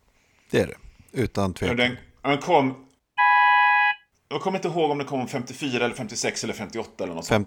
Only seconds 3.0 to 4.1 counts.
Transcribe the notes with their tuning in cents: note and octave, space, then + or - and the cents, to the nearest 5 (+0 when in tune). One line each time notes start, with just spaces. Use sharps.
G#5 +0 B5 +0